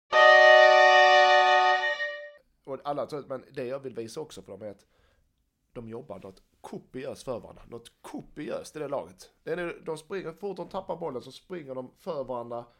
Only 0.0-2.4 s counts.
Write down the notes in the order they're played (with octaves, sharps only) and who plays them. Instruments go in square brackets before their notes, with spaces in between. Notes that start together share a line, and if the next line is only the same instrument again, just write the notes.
[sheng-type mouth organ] F#4 A5 D#6 [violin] D5 A#6 [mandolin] D#5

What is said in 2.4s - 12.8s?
och alla tar ut, men det jag vill visa också för dem är att de jobbar något kopiöst för varandra. Något kopiöst i det laget. Det är nu, de springer, fort de tappar bollen så springer de för varandra